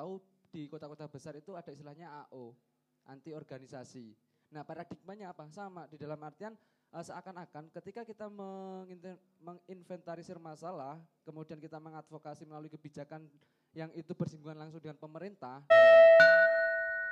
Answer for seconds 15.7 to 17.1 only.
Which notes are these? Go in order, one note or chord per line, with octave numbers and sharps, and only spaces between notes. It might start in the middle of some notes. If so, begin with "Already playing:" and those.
Already playing: E5 A#6
F#6